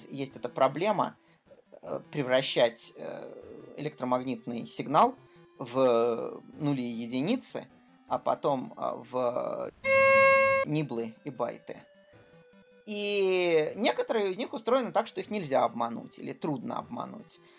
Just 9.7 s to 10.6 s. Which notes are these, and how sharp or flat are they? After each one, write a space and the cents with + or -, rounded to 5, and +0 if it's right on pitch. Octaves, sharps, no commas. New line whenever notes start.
C#5 -40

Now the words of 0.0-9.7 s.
есть эта проблема э, превращать э, электромагнитный сигнал в нули и единицы, а потом э, в